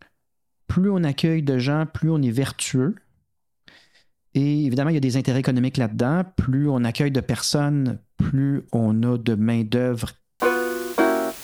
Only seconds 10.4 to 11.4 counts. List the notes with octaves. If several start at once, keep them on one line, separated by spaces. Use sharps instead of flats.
B3 F4 F#4 A#4 B4
A#3 C#4 E4 F#4 G4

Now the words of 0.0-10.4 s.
plus on accueille de gens, plus on est vertueux. Et évidemment, il y a des intérêts économiques là-dedans. Plus on accueille de personnes, plus on a de main-d'œuvre